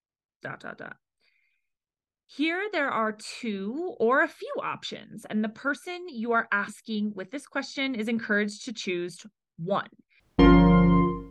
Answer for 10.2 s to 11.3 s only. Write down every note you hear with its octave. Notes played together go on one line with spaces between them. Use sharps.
G1 F3 C#4 F4 A#4 C6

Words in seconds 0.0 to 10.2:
Dot, dot, dot. Here, there are two or a few options, and the person you are asking with this question is encouraged to choose one.